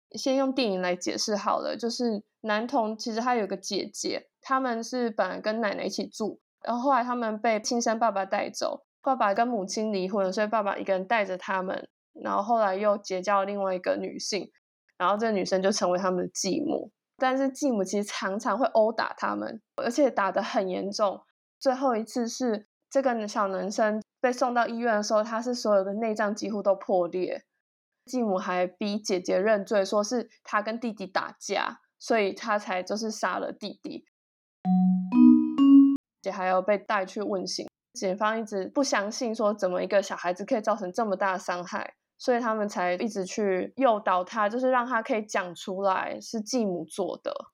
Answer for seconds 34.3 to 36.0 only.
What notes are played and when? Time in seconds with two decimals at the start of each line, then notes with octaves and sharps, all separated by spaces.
34.65 F#3
35.12 B3 D#4
35.58 C#4